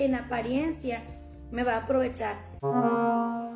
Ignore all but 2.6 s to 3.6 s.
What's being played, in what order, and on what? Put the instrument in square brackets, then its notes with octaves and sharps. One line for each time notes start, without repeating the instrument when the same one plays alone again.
[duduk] C#3
B3
A#3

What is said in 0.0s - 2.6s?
En apariencia me va a aprovechar.